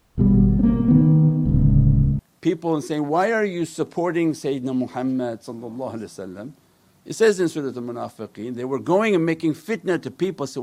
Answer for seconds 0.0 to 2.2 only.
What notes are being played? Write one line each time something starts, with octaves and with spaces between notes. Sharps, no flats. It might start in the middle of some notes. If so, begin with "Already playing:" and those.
G#1 B2 G3
A#3 C4
D#3 B3
D1 C#2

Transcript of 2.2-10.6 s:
people and saying, Why are you supporting Sayyidina Muhammad? It says in Surah Al Munafiqeen, they were going and making fitna to people, so